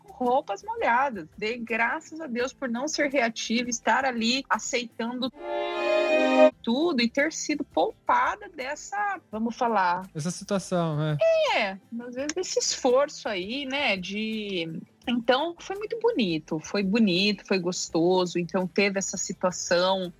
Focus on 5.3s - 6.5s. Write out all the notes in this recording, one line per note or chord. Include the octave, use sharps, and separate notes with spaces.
D4 F4 G#4
D#5
C4 D#4 G4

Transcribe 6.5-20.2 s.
tudo e ter sido poupada dessa, vamos falar, Essa situação, é. é, às vezes esse esforço aí, né, de então foi muito bonito, foi bonito, foi gostoso. Então teve essa situação